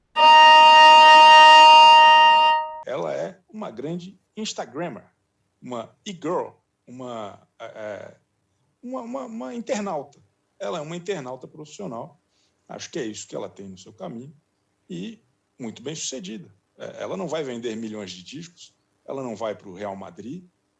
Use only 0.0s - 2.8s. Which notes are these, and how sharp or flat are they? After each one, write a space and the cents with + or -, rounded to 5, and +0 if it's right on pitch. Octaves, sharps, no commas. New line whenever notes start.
D#5 +0 A#5 +0